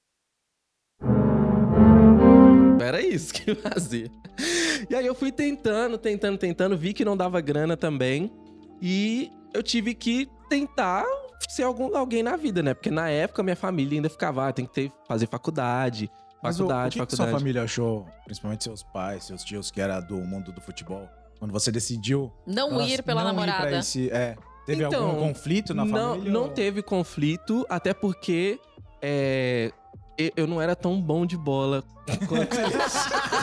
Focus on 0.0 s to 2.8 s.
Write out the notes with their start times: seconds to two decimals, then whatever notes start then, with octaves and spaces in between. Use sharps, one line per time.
1.02 D2 B2 G3 G#3
1.71 G1 D#2 F3 G#3 A3
2.16 G3 A#3 C4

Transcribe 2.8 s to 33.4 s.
Era isso que eu fazia. E aí eu fui tentando, tentando, tentando, vi que não dava grana também. E eu tive que tentar ser algum, alguém na vida, né? Porque na época minha família ainda ficava, ah, tem que ter, fazer faculdade, Mas o, o faculdade, que, que faculdade. sua família achou, principalmente seus pais, seus tios, que era do mundo do futebol? Quando você decidiu Não ir pela não ir namorada. pra esse- é, teve Então, algum conflito na não, família? não ou- teve conflito, até porque é, eu não era tão bom de bola quanto